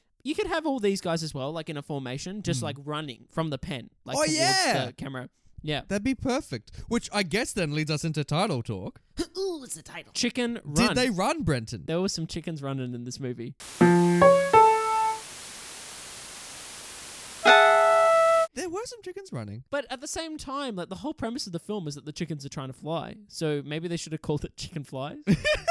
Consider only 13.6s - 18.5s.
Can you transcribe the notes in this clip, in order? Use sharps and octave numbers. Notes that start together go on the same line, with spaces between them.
F3
C#5
A4
G#4 E5 F#5 A5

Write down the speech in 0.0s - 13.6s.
you could have all these guys as well, like in a formation, just like running from the pen, like Hmm. Oh, towards yeah! the camera. Yeah, That'd be perfect. Which I guess then leads us into title talk. Ooh, it's the title. chicken run. Did they run, Brenton? There were some chickens running in this movie.